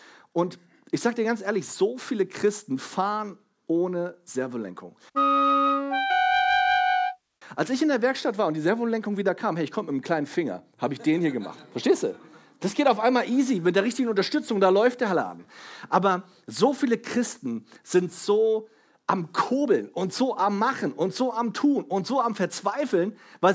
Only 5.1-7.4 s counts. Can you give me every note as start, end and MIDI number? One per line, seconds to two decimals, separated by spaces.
5.16 5.97 61
5.16 5.77 87
5.91 7.09 79
6.11 7.08 78